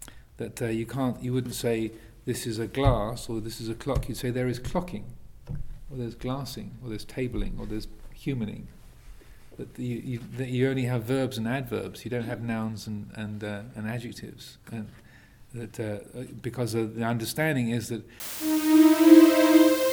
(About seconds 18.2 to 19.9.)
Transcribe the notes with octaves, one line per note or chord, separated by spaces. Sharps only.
D#4
E4
C5
C5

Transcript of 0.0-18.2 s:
that uh, you can't you wouldn't say this is a glass or this is a clock you'd say there is clocking or there's glassing, or there's tabling, or there's humaning. That you, you, that you only have verbs and adverbs. You don't have nouns and and, uh, and adjectives. And that uh, because the understanding is that